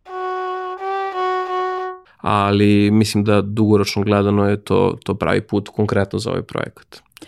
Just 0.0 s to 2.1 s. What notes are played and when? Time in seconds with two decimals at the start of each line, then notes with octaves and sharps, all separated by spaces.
0.11 F#4
0.80 G4
1.15 F#4
1.50 F#4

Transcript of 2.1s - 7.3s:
ali mislim da dugoročno gledano je to, to pravi put konkretno za ovaj projekat.